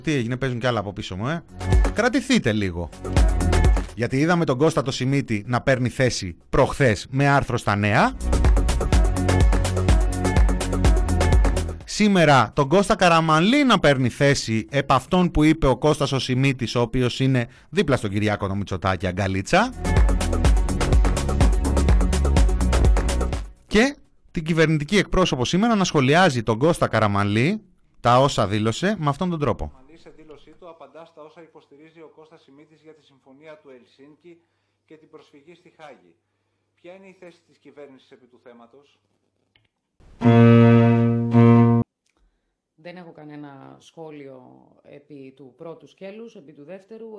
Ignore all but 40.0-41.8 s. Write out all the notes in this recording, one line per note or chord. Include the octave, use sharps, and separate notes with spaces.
A#2
A#2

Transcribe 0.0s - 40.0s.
Τι έγινε, παίζουν κι άλλα από πίσω μου, ε. Κρατηθείτε λίγο. Γιατί είδαμε τον Κώστα το Σιμίτη να παίρνει θέση προχθές με άρθρο στα νέα. Σήμερα τον Κώστα Καραμανλή να παίρνει θέση επ' αυτόν που είπε ο Κώστας ο Σιμίτης, ο οποίος είναι δίπλα στον Κυριάκο το Μητσοτάκη Αγκαλίτσα. Και την κυβερνητική εκπρόσωπο σήμερα να σχολιάζει τον Κώστα Καραμανλή τα όσα δήλωσε με αυτόν τον τρόπο. σε δήλωσή του απαντάς στα όσα υποστηρίζει ο Κώστας Σιμίτης για τη συμφωνία του Ελσίνκη και την προσφυγή στη Χάγη. Ποια είναι η θέση της κυβέρνησης επί του θέματος;